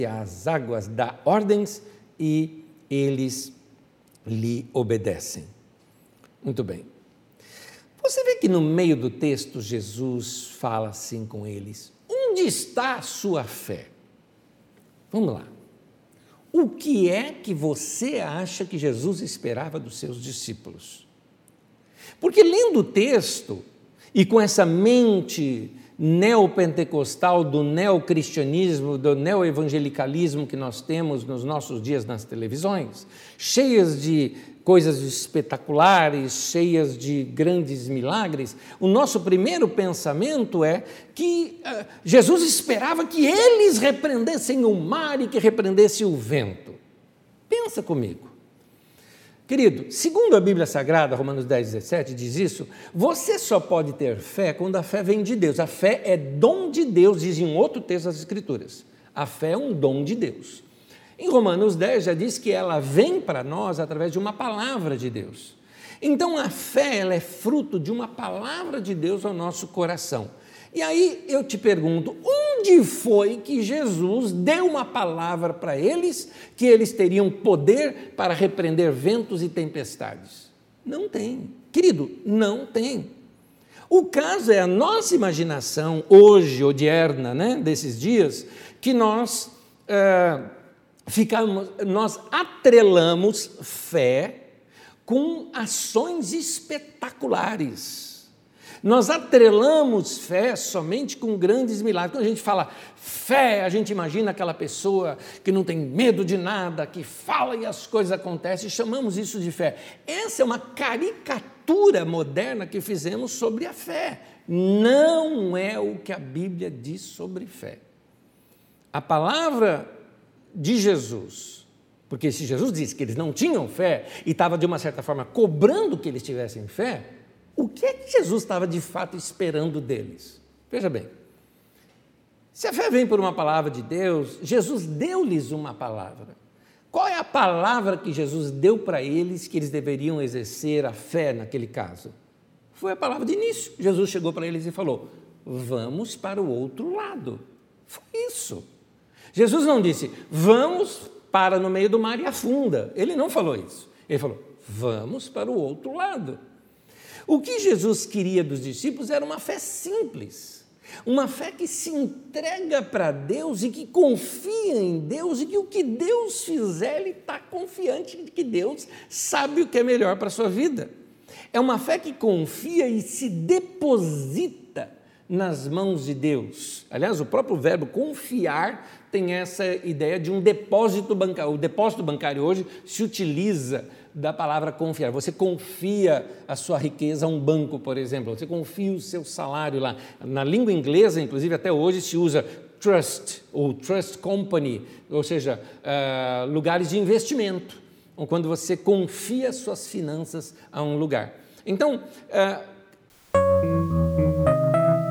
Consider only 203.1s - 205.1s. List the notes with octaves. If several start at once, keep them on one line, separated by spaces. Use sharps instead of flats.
F#2 C#5
E3
E2
D#3
C3 D#5
E3 E5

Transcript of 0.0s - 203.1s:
e as águas dá ordens e eles lhe obedecem. Muito bem. Você vê que no meio do texto Jesus fala assim com eles: onde está a sua fé? Vamos lá. O que é que você acha que Jesus esperava dos seus discípulos? Porque lendo o texto e com essa mente neopentecostal, do neocristianismo, do neoevangelicalismo que nós temos nos nossos dias nas televisões, cheias de coisas espetaculares, cheias de grandes milagres, o nosso primeiro pensamento é que uh, Jesus esperava que eles repreendessem o mar e que repreendesse o vento. Pensa comigo. Querido, segundo a Bíblia Sagrada, Romanos 10, 17, diz isso, você só pode ter fé quando a fé vem de Deus. A fé é dom de Deus, diz em outro texto das Escrituras. A fé é um dom de Deus. Em Romanos 10 já diz que ela vem para nós através de uma palavra de Deus. Então a fé ela é fruto de uma palavra de Deus ao nosso coração. E aí eu te pergunto, onde foi que Jesus deu uma palavra para eles que eles teriam poder para repreender ventos e tempestades? Não tem. Querido, não tem. O caso é a nossa imaginação, hoje, odierna, né, desses dias, que nós é, ficamos, nós atrelamos fé com ações espetaculares. Nós atrelamos fé somente com grandes milagres. Quando a gente fala fé, a gente imagina aquela pessoa que não tem medo de nada, que fala e as coisas acontecem, chamamos isso de fé. Essa é uma caricatura moderna que fizemos sobre a fé. Não é o que a Bíblia diz sobre fé. A palavra de Jesus, porque se Jesus disse que eles não tinham fé e estava de uma certa forma cobrando que eles tivessem fé, o que é que Jesus estava de fato esperando deles? Veja bem, se a fé vem por uma palavra de Deus, Jesus deu-lhes uma palavra. Qual é a palavra que Jesus deu para eles que eles deveriam exercer a fé naquele caso? Foi a palavra de início. Jesus chegou para eles e falou: Vamos para o outro lado. Foi isso. Jesus não disse, vamos para no meio do mar e afunda. Ele não falou isso. Ele falou, vamos para o outro lado. O que Jesus queria dos discípulos era uma fé simples, uma fé que se entrega para Deus e que confia em Deus e que o que Deus fizer, ele está confiante de que Deus sabe o que é melhor para a sua vida. É uma fé que confia e se deposita nas mãos de Deus. Aliás, o próprio verbo confiar tem essa ideia de um depósito bancário. O depósito bancário hoje se utiliza da palavra confiar. Você confia a sua riqueza a um banco, por exemplo. Você confia o seu salário lá. Na língua inglesa, inclusive, até hoje se usa trust ou trust company, ou seja, uh, lugares de investimento, ou quando você confia suas finanças a um lugar. Então, uh,